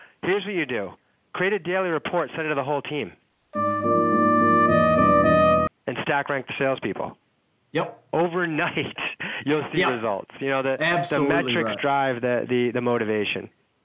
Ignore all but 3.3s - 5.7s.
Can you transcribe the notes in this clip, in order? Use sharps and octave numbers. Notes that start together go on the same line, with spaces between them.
G#2 D5
F3 A#3 D#4 D5
G#2
F3 A#3 D#4
E2 D#5
B2 G3 B3 D4 D5
E2 D#5